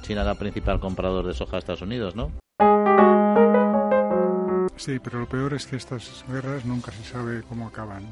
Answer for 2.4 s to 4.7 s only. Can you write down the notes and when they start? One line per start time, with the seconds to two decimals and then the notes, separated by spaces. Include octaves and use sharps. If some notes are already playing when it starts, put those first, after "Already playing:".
2.60 G#3 G#4
2.86 G4
2.98 G#3 F#4
3.35 G#3 A#4
3.54 B4
3.73 G#3 C#5
3.91 C5
4.10 F#3 C5
4.48 F#3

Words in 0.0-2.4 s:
China era el principal comprador de soja a Estados Unidos, ¿no?